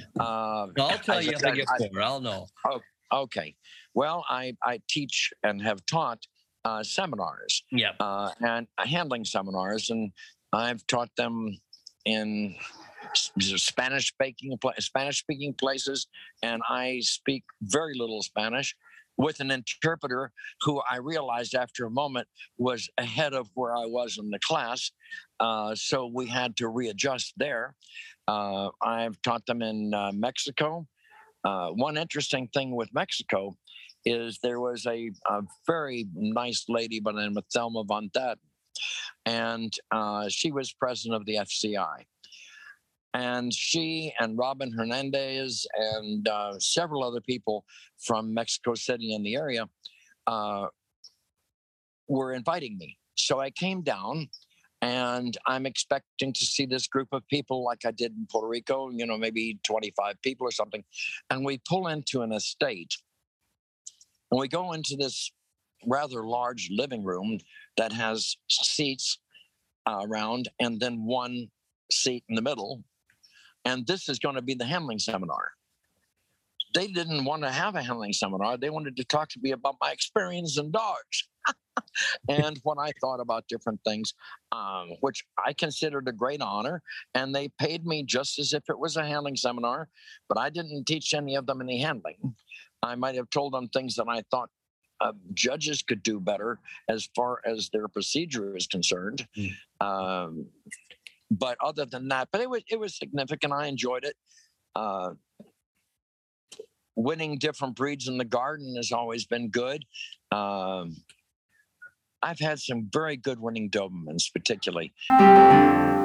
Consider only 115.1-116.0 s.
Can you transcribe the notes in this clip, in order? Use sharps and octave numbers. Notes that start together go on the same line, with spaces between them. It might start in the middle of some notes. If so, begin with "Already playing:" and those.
Already playing: C4
G3 G4
F2
D3 D4